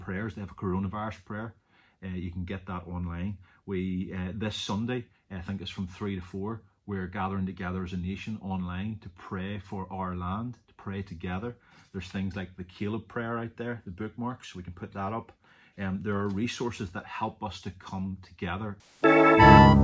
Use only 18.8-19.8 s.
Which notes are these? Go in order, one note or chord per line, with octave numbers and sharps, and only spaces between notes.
D#3 C#4 E4 A4
C#2 G2 D#3 A5 B5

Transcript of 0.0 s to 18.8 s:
prayers. They have a coronavirus prayer. Uh, you can get that online. We uh, this Sunday, I think it's from three to four. We're gathering together as a nation online to pray for our land, to pray together. There's things like the Caleb prayer out there, the bookmarks. We can put that up. Um, there are resources that help us to come together